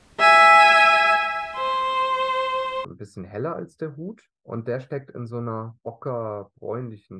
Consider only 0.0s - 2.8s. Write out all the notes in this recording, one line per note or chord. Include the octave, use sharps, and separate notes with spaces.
E5 G#5
C5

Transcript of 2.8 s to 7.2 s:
ein bisschen heller als der Hut. Und der steckt in so einer ockerbräunlichen